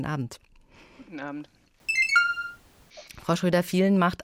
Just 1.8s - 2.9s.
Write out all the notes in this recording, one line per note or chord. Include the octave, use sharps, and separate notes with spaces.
E7
C7
E7
C#7
F6